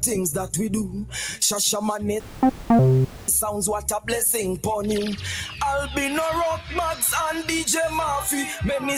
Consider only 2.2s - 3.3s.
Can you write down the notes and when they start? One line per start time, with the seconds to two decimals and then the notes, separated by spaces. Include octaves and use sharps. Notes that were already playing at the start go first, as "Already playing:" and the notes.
2.43 C4
2.70 A#3
2.79 C3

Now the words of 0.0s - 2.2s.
things that we do. Shashamane